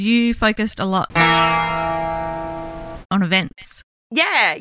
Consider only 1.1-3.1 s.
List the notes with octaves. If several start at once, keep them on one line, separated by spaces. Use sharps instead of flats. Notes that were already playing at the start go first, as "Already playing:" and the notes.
E3 A#3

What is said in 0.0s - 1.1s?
you focused a lot